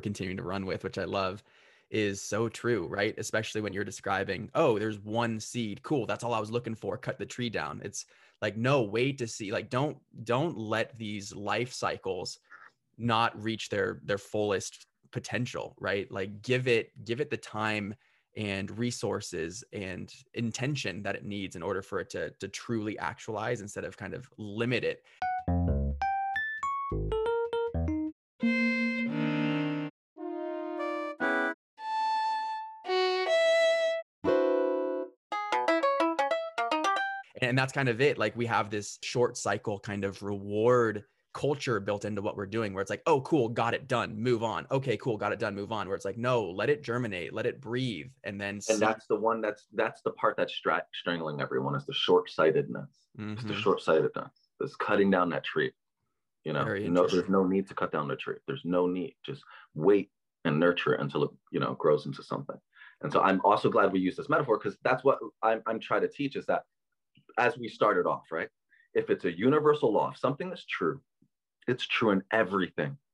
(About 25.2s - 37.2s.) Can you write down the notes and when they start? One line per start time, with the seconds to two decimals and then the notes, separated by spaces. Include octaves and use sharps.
25.22 F#5
25.48 F2
25.68 C#2
26.02 G5
26.36 A6
26.63 C#6
26.92 G#1
27.12 A4
27.26 A#4
27.53 A#4
27.74 E2
27.88 D#4
28.43 A#3 C5
29.09 D#3 C4 D4
30.19 D#4 F4
30.79 D5
31.20 B3 C#4 E4 G#4 G5 D6 F#6
31.82 A5
32.87 F#4
33.29 E5
34.24 D4 E4 F#4 B4 C5
35.32 G#4
35.52 B2
35.68 E4
35.83 C#5
36.00 E4
36.19 C#4
36.31 E5
36.58 A#3
36.71 D#4
36.84 G4
36.96 G5